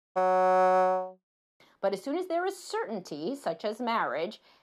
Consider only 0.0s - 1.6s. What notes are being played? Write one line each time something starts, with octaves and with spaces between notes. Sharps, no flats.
F#3